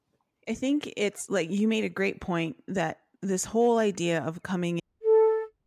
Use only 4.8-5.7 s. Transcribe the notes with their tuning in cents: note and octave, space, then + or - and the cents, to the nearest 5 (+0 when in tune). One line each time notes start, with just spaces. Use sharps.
A4 +0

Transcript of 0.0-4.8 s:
I think it's like you made a great point that this whole idea of coming